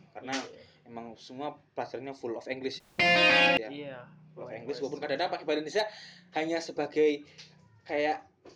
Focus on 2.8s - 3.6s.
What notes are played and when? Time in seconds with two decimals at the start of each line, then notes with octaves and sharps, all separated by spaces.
3.00 F3 F4
3.16 D#4
3.30 C#4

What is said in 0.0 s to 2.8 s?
karena Iya. emang semua pelajarannya full of English